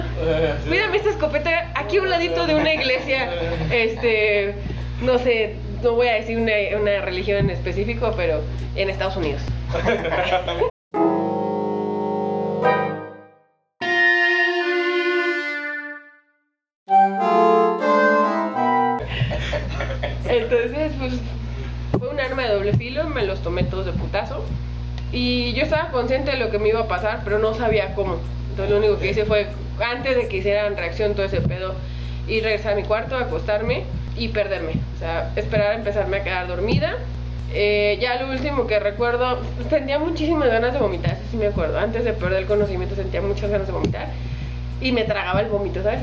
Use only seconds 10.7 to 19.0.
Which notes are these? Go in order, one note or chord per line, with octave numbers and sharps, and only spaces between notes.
G#2 D#3 F#3 E4 G#4
B4 D#5 G5
F4 A#5
D4
G3 G5
F#3 A3 F4 G#4 A4
G#3 A3 D4 C5
G#3 C4 D#4 E4
B2 A#4 E5 F#5 G5 B5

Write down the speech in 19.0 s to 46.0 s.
Entonces, pues, fue un arma de doble filo, me los tomé todos de putazo. Y yo estaba consciente de lo que me iba a pasar, pero no sabía cómo. Entonces lo único que hice fue, antes de que hicieran reacción todo ese pedo, ir regresar a mi cuarto, acostarme y perderme. O sea, esperar a empezarme a quedar dormida. Eh, ya lo último que recuerdo, sentía muchísimas ganas de vomitar, eso sí me acuerdo. Antes de perder el conocimiento sentía muchas ganas de vomitar. Y me tragaba el vómito, ¿sabes?